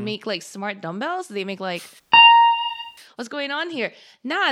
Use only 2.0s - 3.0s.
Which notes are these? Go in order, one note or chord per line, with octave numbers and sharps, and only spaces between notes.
A#5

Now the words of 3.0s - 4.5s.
what's going on here? Nah,